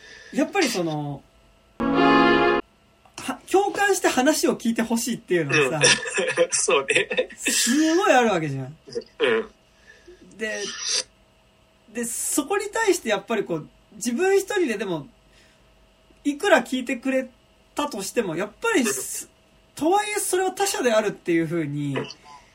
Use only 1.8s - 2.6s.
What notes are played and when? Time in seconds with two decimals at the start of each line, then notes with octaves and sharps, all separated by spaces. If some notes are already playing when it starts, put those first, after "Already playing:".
Already playing: E3 A#3 C#4
1.96 F4 G#4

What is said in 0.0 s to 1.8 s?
やっぱりその、